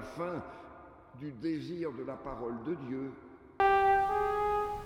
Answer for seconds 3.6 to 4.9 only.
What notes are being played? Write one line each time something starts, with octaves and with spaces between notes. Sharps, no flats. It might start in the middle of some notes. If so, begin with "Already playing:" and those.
Already playing: G4
G#4